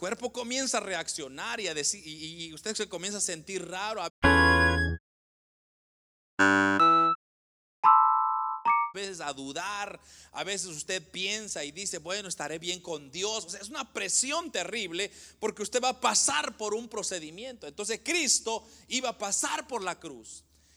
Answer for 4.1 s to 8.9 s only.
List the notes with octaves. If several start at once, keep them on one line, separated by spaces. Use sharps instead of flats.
E2 C#4 F4 A4 B4 C#5 G#6
G2
E3 E6
A5 B5 C6 D6 E6
A#5 D6 C#7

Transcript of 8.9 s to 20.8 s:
veces a dudar, a veces usted piensa y dice, bueno, estaré bien con Dios. O sea, es una presión terrible porque usted va a pasar por un procedimiento. Entonces Cristo iba a pasar por la cruz.